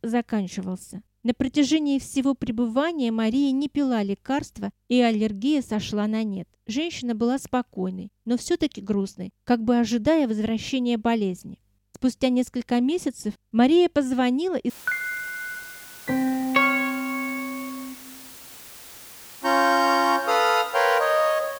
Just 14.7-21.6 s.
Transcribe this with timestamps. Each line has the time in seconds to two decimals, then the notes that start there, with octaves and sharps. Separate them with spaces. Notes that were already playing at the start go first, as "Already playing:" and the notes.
14.87 F#6 C7
16.08 C4 B6
16.56 C#5 C6 F6
19.44 C#4 F4 A#5 C#6 G6
20.28 A4 B4 F5 D#6 F6
20.74 A#4 B4 C#5 F5 G5 C6
21.00 C#5 D#5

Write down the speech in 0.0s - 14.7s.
заканчивался. На протяжении всего пребывания Мария не пила лекарства, и аллергия сошла на нет. Женщина была спокойной, но все-таки грустной, как бы ожидая возвращения болезни. Спустя несколько месяцев Мария позвонила и